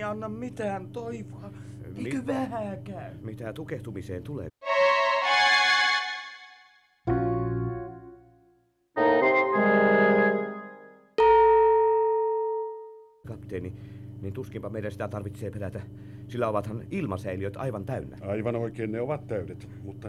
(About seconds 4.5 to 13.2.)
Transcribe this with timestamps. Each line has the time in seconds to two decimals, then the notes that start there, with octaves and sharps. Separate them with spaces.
4.66 C#5 E5 A#5 C6
5.25 F#5 G#5 C#6 G#6 A6 C7
7.07 A#1 D3 C#4 F4 F#4 C#5
8.97 A2 A#3 D#4
9.21 C3 C6
9.54 C3 D#3 G3 G#3 G#4
11.18 A4 A#5